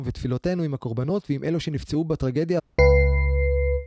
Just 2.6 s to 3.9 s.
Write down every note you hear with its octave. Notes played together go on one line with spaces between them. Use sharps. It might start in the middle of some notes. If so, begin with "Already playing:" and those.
C#2 B4 C7